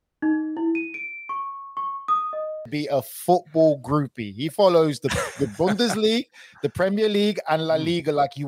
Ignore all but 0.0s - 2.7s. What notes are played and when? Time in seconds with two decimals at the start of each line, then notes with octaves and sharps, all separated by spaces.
0.22 D#4
0.57 E4
0.75 D#7
0.94 D7
1.29 C#6
1.77 C#6
2.08 D#6
2.33 D#5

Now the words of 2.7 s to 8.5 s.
be a football groupie. He follows the, the Bundesliga, the Premier League, and La Liga like you